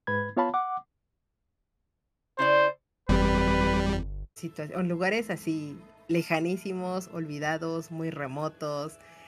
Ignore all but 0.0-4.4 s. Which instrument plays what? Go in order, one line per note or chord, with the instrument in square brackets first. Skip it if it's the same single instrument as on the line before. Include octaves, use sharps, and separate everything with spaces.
[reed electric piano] G#2 B4 B5 G#6
B3 F4 C#5 F5 A5 B5
F#5 D6
[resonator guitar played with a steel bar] C#3 E4 D5 [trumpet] C5
[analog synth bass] G1 [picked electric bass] F2 E3 C4 [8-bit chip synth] G3 [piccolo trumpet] B4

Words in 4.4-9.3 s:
en lugares así lejanísimos, olvidados, muy remotos,